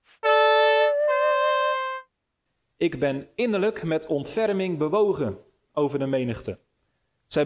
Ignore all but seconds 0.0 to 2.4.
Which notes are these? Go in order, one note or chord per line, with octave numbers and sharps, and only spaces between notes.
A4 D5
C5